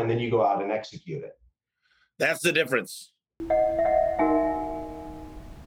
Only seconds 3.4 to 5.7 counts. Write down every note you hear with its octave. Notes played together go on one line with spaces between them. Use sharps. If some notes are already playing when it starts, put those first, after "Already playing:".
Already playing: E4
D#5 F#5
E5
D#5 F#5
D#4 F#4 A#4 E5 G#5